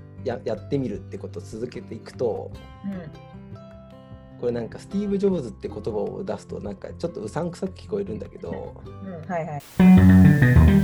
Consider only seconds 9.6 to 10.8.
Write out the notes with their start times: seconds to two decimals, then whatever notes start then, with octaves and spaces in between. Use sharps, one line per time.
9.80 F#3
9.97 F#2
10.09 F#2
10.24 D3
10.42 B2
10.56 D#2
10.68 G3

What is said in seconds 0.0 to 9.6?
ややってみるってことを続けていくとこれなんかスティーブ・ジョブズって言葉を出すとなんかちょっとうさんくさく聞こえるんだけどうんうんはいはい。